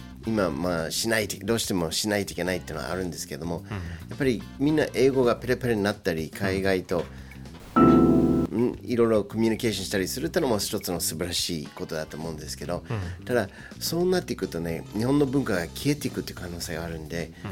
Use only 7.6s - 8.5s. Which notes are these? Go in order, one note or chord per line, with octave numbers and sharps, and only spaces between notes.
D2 C3 F3 B3 E4 E6